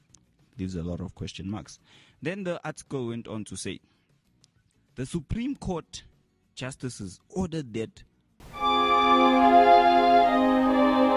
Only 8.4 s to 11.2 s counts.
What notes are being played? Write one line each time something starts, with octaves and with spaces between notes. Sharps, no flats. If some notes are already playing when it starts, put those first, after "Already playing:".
C4 F4 G#4 D6
F5
C4 D#4 G#4 D#5
D5